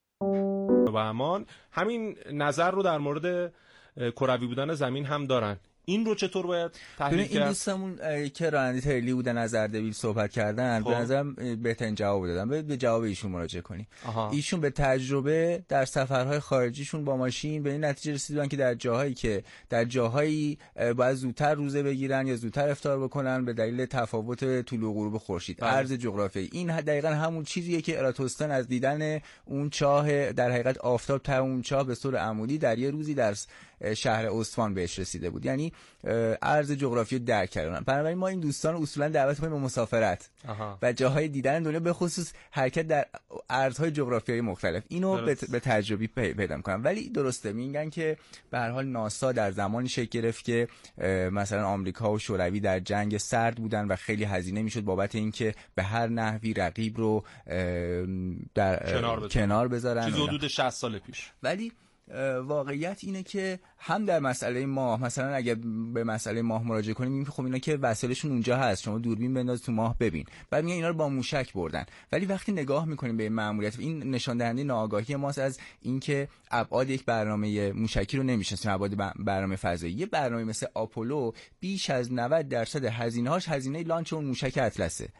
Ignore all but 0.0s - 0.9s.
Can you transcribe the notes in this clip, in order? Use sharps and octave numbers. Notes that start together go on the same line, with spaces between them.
G3
B3 D4 F#4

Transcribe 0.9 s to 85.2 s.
و بهمان. همین نظر رو در مورد کروی بودن زمین هم دارن. این رو چطور باید تحلیل کرد این دوستمون که راننده تریلی بودن از اردبیل صحبت کردن خب. به نظرم بهترین جواب دادن. به به جواب ایشون مراجعه کنی ایشون به تجربه در سفرهای خارجیشون با ماشین به این نتیجه رسیدن که در جاهایی که در جاهایی باید زودتر روزه بگیرن یا زودتر افطار بکنن به دلیل تفاوت طلوع و غروب خورشید. بله. عرض جغرافیایی. این دقیقا همون چیزیه که اراتوستن از دیدن اون چاه در حقیقت آفتاب تا اون چاه به طور عمودی در یه روزی در شهر اصفهان بهش رسیده بود یعنی عرض جغرافی درک کردن بنابراین ما این دوستان رو اصولا دعوت کنیم به مسافرت آها. و جاهای دیدن دنیا به خصوص حرکت در ارزهای جغرافیایی مختلف اینو به, درست. به تجربی پی- پیدا می‌کنم ولی درسته میگن که به هر حال ناسا در زمانی شکل گرفت که مثلا آمریکا و شوروی در جنگ سرد بودن و خیلی هزینه می‌شد بابت اینکه به هر نحوی رقیب رو در کنار بذارن. کنار بذارن چیز. حدود 60 سال پیش ولی واقعیت اینه که هم در مسئله ماه مثلا اگه به مسئله ماه مراجعه کنیم میگیم خب اینا که وسایلشون اونجا هست شما دوربین بنداز تو ماه ببین. بعد میگن اینا رو با موشک بردن. ولی وقتی نگاه می‌کنیم به این ماموریت این نشان دهنده ناآگاهی ماست از اینکه ابعاد یک برنامه موشکی رو نمی‌شناسیم ابعاد برنامه فضایی. یه برنامه مثل آپولو بیش از 90 درصد هزینه‌هاش هزینه launch اون موشک اطلسه.